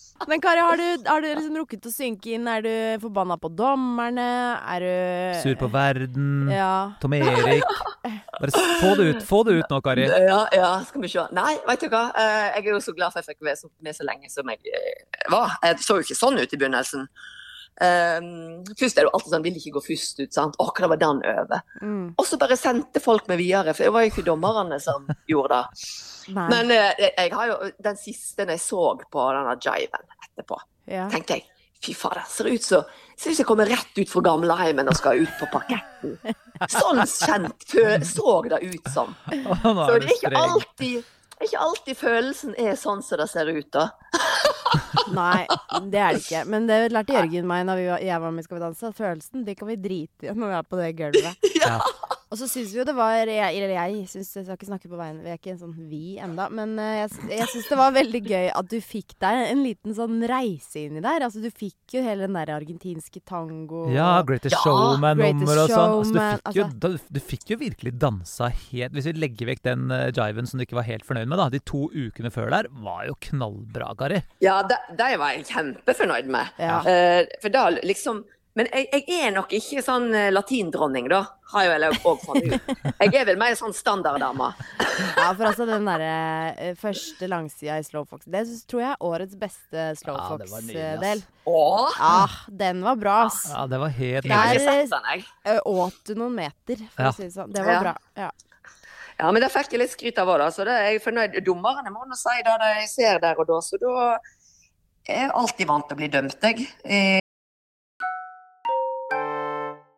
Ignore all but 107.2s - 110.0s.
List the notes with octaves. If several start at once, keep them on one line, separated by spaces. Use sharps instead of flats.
F#5 E6 F#6
C5 A#5
D3 A4 C5 G5 G#5 G6